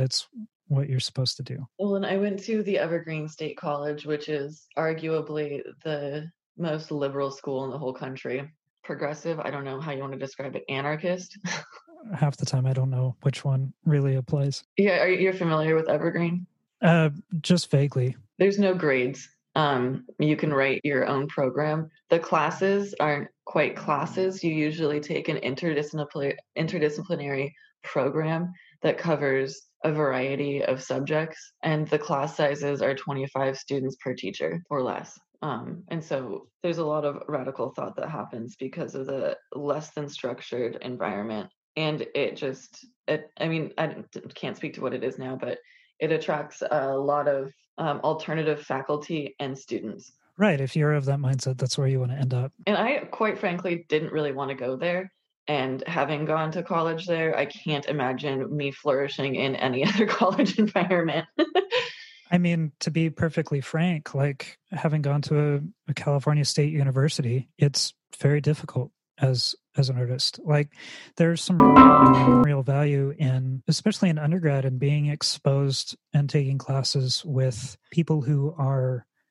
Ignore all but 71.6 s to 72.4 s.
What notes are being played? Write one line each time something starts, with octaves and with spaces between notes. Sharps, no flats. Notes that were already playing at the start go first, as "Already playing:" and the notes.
Already playing: D3 A3 C4 B5 D6
C4 C6 E6
C3
B3